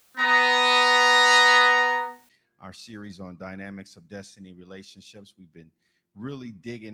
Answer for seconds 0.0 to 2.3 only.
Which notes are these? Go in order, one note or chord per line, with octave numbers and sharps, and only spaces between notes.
B3 A#5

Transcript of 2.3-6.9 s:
our series on dynamics of destiny relationships. We've been really digging